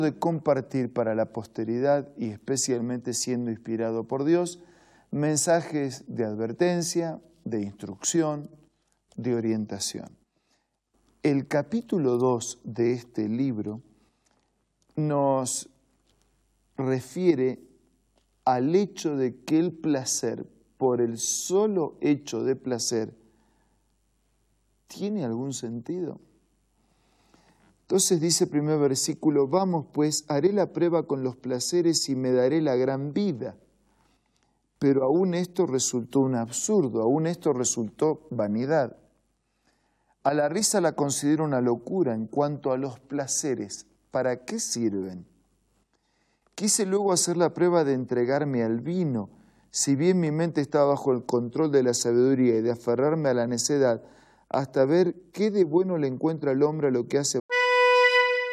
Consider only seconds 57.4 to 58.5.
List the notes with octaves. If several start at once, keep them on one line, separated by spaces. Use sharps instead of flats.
B4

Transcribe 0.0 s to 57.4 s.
de compartir para la posteridad y especialmente siendo inspirado por Dios, mensajes de advertencia, de instrucción, de orientación. El capítulo 2 de este libro nos refiere al hecho de que el placer, por el solo hecho de placer, ¿tiene algún sentido? Entonces dice el primer versículo, vamos pues, haré la prueba con los placeres y me daré la gran vida. Pero aún esto resultó un absurdo, aún esto resultó vanidad. A la risa la considero una locura en cuanto a los placeres. ¿Para qué sirven? Quise luego hacer la prueba de entregarme al vino, si bien mi mente estaba bajo el control de la sabiduría y de aferrarme a la necedad, hasta ver qué de bueno le encuentra al hombre a lo que hace